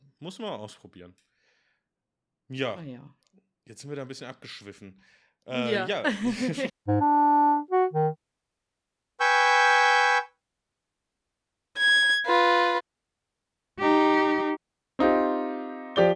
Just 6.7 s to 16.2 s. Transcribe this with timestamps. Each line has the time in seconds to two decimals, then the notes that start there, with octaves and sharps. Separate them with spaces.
6.88 G#2
7.00 D4
7.71 F#4
7.93 D#3
9.20 B4 G5 G#5 C#6 E6 G6
11.77 G#6
12.26 F4 B4
13.79 D#4 G4
14.99 C4 D#4 F4 G4
15.96 F3 G4 D5 G7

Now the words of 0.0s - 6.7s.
Muss man mal ausprobieren. Ja, Ah, ja. jetzt sind wir da ein bisschen abgeschwiffen. Äh, Ja. ja.